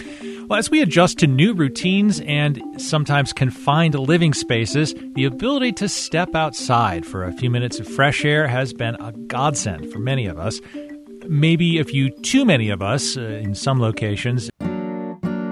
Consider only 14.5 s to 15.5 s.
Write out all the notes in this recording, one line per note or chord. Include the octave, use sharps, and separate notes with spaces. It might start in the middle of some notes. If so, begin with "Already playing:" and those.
F#3 A#3 D4
F#3 A#3 D4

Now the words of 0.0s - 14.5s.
Well, as we adjust to new routines and sometimes confined living spaces, the ability to step outside for a few minutes of fresh air has been a godsend for many of us maybe a few too many of us uh, in some locations.